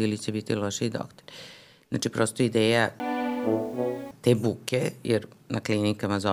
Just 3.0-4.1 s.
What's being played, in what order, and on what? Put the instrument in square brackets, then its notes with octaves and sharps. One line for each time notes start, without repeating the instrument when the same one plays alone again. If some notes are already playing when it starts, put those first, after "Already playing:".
Already playing: [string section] B3 D4
[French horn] A2
[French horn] B2 [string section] C#4